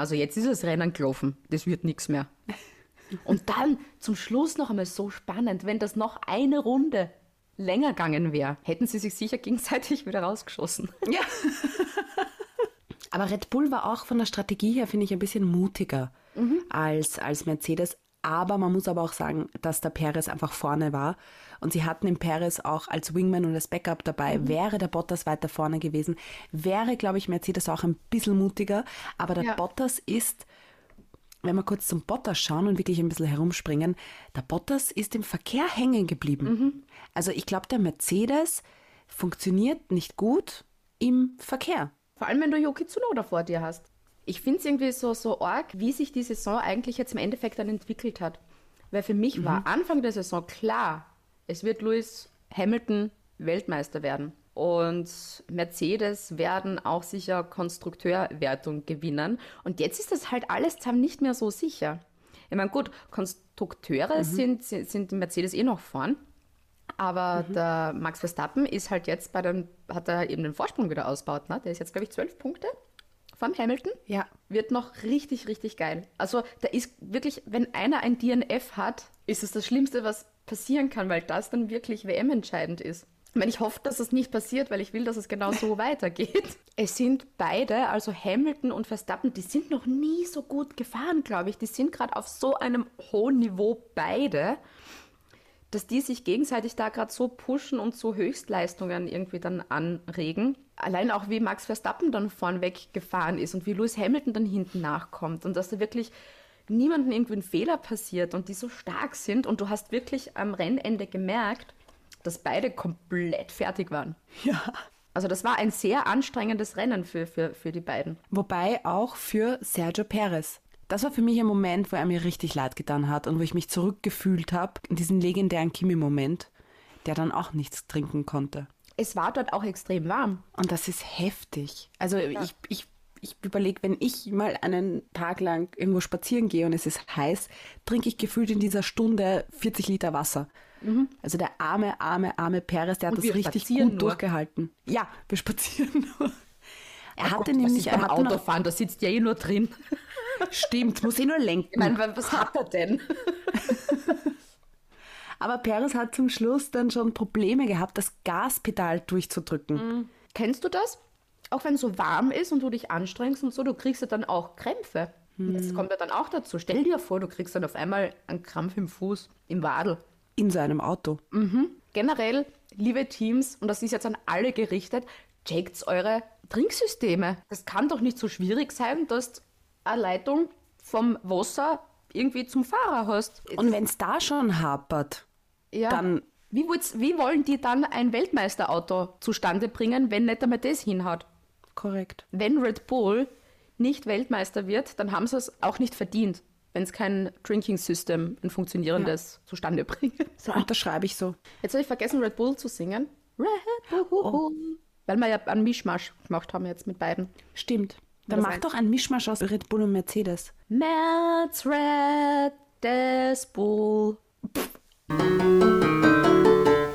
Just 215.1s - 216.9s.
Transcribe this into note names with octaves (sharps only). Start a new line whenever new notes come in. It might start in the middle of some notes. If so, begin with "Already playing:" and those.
Already playing: D#3 D4
F#3
F#3
A3
D#3
D3 D#4
F#3 E4
D3 A4
D3 A4